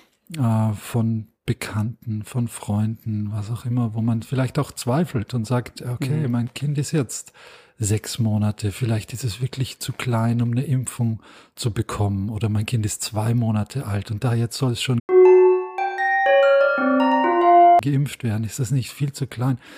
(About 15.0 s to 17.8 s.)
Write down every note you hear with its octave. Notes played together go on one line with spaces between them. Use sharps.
F#4
A5
G5
A#6
C#5
F6
D5
C4
A#5
A#5
F4
F5